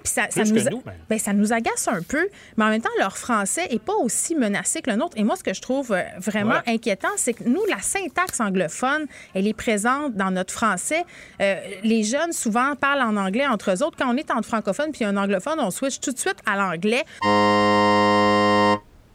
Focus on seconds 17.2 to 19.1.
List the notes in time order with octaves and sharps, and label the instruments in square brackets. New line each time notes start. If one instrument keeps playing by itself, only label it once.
[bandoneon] G#2 A#5 C6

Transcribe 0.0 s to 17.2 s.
Puis ça, ça nous, ben, ça nous agace un peu, mais en même temps, leur français n'est pas aussi menacé que le nôtre. Et moi, ce que je trouve euh, vraiment inquiétant, c'est que nous, la syntaxe anglophone, elle est présente dans notre français. Euh, les jeunes, souvent, parlent en anglais entre eux autres. Quand on est entre francophones puis un anglophone, on switch tout de suite à l'anglais,